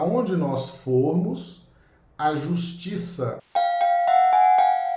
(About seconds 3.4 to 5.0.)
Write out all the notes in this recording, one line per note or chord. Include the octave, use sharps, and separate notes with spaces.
F5 G5
F5 G5
E5 F#5
F#5 G#5
F5 G5